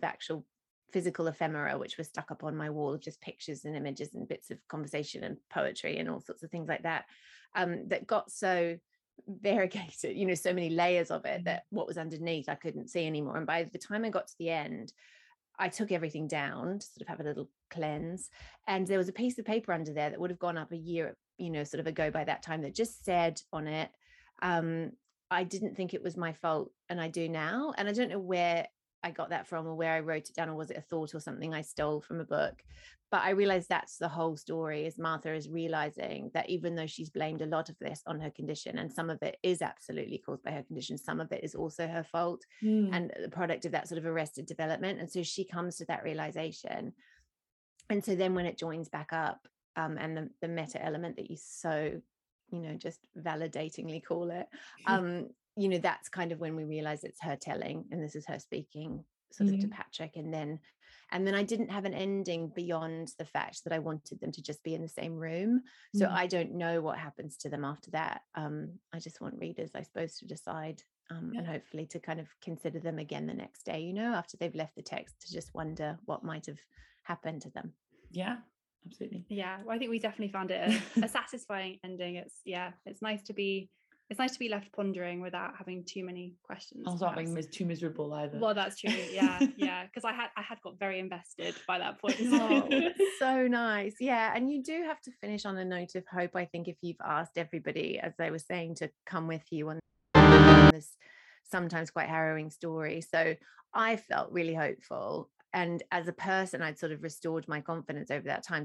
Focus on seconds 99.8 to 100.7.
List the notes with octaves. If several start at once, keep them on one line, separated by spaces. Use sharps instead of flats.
D#2 D3 G3 A4 C5
G4 A#4
D#4 G4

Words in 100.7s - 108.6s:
this sometimes quite harrowing story. So I felt really hopeful. And as a person, I'd sort of restored my confidence over that time.